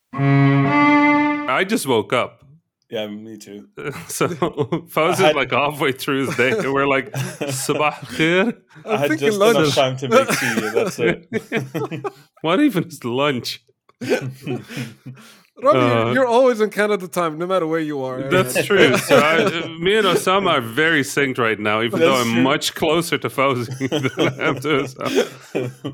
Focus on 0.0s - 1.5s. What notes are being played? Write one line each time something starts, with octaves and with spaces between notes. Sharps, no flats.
C#3
D4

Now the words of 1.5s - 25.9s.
I just woke up. Yeah, me too. So Foz is had- like halfway through his day. and We're like, Sabah khair? I had just lunch. enough time to make tea. That's it. What even is lunch? Robbie, Uh, you're always in Canada time, no matter where you are. That's true. So I, me and Osama are very synced right now, even though I'm true. much closer to Fauzi than I am to Osama.